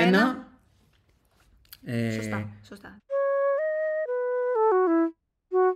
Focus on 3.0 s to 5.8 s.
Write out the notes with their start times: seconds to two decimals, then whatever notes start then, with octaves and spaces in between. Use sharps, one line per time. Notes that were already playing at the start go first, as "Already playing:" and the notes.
3.10 C#5
3.58 D#5
4.07 B4
4.55 A4
4.72 F#4
4.87 E4
5.52 F#4